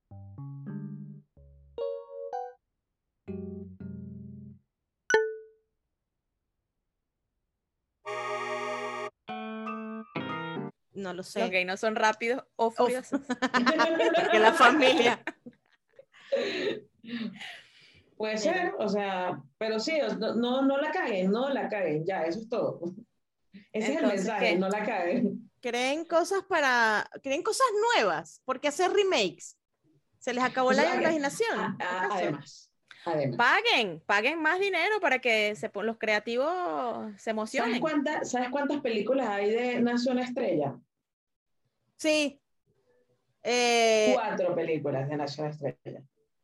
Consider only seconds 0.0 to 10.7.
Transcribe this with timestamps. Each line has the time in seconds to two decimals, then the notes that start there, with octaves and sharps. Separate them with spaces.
0.11 G2
0.38 C#3
0.67 D3 G3 G#3
1.37 C#2
1.78 A#4 C#5
2.33 B4 F#5 G5
3.28 F#2 G#3 F#4 G4
3.80 F#2 C3 G#3
5.10 A4 F#6
8.06 B2 G#4 D#5 A#5 C#6 D6
9.29 A3 F#5
9.66 D6 D#6 E7
10.16 G#2 C3 E3 C4 A#4
10.29 D#6 C7
10.55 D3 G3 A#3